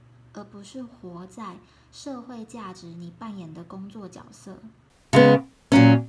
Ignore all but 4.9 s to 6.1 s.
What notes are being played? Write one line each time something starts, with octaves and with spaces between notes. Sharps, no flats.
C#3 G#3 B3
A#2 F#3 C#4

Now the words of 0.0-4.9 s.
而不是活在社会价值你扮演的工作角色，